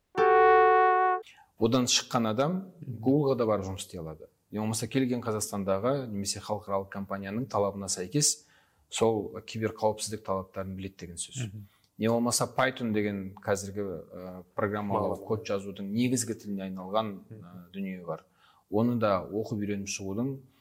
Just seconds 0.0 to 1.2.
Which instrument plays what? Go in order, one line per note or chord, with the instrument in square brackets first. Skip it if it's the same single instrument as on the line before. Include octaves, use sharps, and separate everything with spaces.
[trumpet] F#4 [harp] G4 A4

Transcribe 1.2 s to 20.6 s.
Одан шыққан адам гуглға да барып жұмыс істей алады. Не болмаса келген қазақстандағы немесе халықаралық компанияның талабына сәйкес сол киберқауіпсіздік талаптарын біледі деген сөз. Не болмаса python деген қазіргі ә, программалық код жазудың негізгі тіліне айналған ә, дүние бар. Оны да оқып үйреніп шығудың